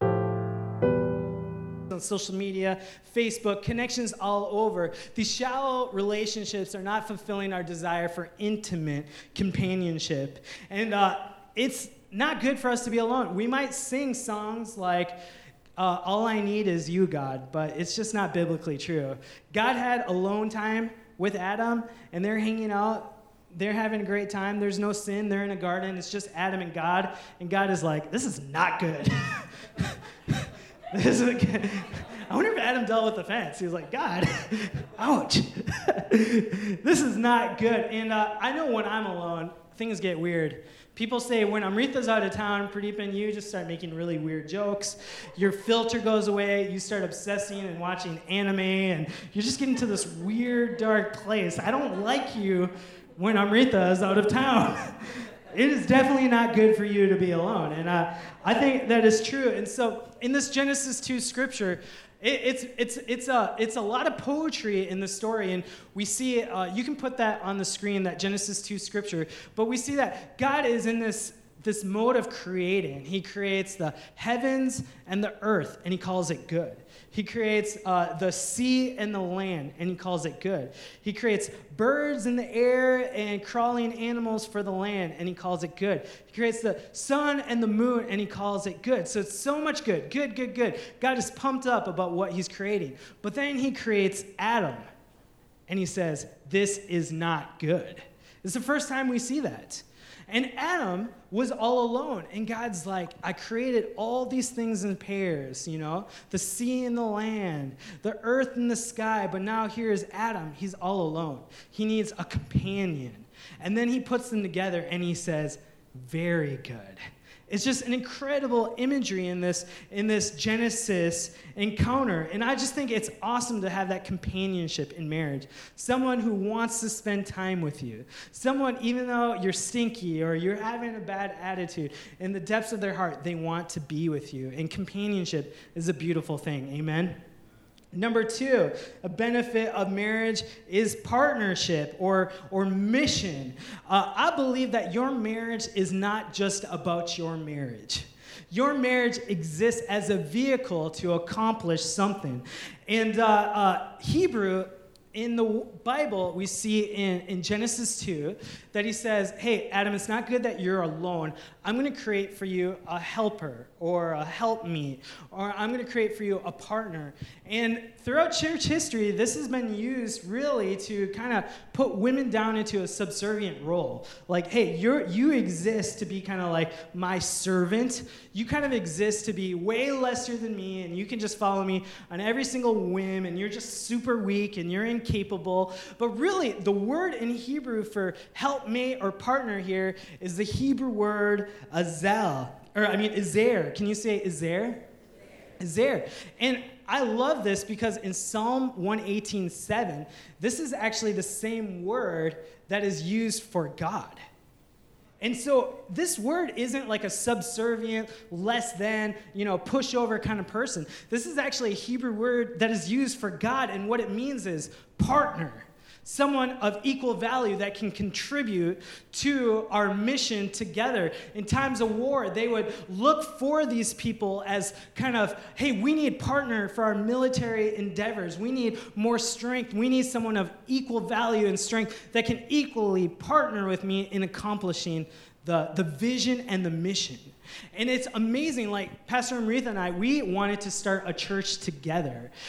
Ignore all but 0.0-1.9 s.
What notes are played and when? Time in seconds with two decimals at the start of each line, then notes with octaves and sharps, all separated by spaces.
0.01 A2 F3 A3 G4
0.82 E2 B2 G3 B4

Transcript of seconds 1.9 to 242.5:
on social media, Facebook, connections all over. These shallow relationships are not fulfilling our desire for intimate companionship. And uh, it's not good for us to be alone. We might sing songs like, uh, all I need is you, God, but it's just not biblically true. God had alone time with Adam, and they're hanging out they're having a great time. There's no sin. They're in a garden. It's just Adam and God. And God is like, this is not good. this is good. I wonder if Adam dealt with the fence. He was like, God, ouch. this is not good. And uh, I know when I'm alone, things get weird. People say when Amrita's out of town, Pradeep and you just start making really weird jokes. Your filter goes away. You start obsessing and watching anime, and you're just getting to this weird, dark place. I don't like you when Amrita is out of town. it is definitely not good for you to be alone. And uh, I think that is true. And so in this Genesis 2 scripture, it, it's, it's, it's, a, it's a lot of poetry in the story. And we see, uh, you can put that on the screen, that Genesis 2 scripture. But we see that God is in this this mode of creating. He creates the heavens and the earth, and he calls it good. He creates uh, the sea and the land, and he calls it good. He creates birds in the air and crawling animals for the land, and he calls it good. He creates the sun and the moon, and he calls it good. So it's so much good. Good, good, good. God is pumped up about what he's creating. But then he creates Adam, and he says, This is not good. It's the first time we see that. And Adam was all alone. And God's like, I created all these things in pairs, you know, the sea and the land, the earth and the sky. But now here is Adam. He's all alone. He needs a companion. And then he puts them together and he says, Very good. It's just an incredible imagery in this, in this Genesis encounter. And I just think it's awesome to have that companionship in marriage. Someone who wants to spend time with you. Someone, even though you're stinky or you're having a bad attitude, in the depths of their heart, they want to be with you. And companionship is a beautiful thing. Amen? Number two, a benefit of marriage is partnership or, or mission. Uh, I believe that your marriage is not just about your marriage. Your marriage exists as a vehicle to accomplish something. And uh, uh, Hebrew in the Bible, we see in, in Genesis 2 that he says, Hey, Adam, it's not good that you're alone. I'm going to create for you a helper or a helpmeet, or I'm going to create for you a partner. And throughout church history, this has been used really to kind of put women down into a subservient role. Like, hey, you're, you exist to be kind of like my servant. You kind of exist to be way lesser than me, and you can just follow me on every single whim, and you're just super weak and you're incapable. But really, the word in Hebrew for helpmate or partner here is the Hebrew word azel, or I mean, izer. Can you say izer? Izer. And I love this because in Psalm 118:7, this is actually the same word that is used for God. And so this word isn't like a subservient, less than, you know, pushover kind of person. This is actually a Hebrew word that is used for God, and what it means is partner someone of equal value that can contribute to our mission together. In times of war, they would look for these people as kind of, hey, we need partner for our military endeavors. We need more strength. We need someone of equal value and strength that can equally partner with me in accomplishing the, the vision and the mission. And it's amazing. Like Pastor Amrita and I, we wanted to start a church together.